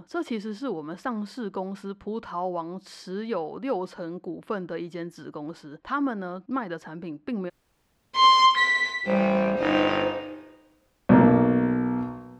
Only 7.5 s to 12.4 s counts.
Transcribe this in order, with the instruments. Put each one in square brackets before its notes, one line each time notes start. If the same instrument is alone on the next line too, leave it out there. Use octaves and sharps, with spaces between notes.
[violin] C6
B6
[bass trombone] A1 [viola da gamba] G3 [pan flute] C5
[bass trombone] G1 [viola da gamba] D#4
[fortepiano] B1 A#3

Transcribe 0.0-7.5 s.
这其实是我们上市公司葡萄王持有六成股份的一间子公司，他们呢卖的产品并没有。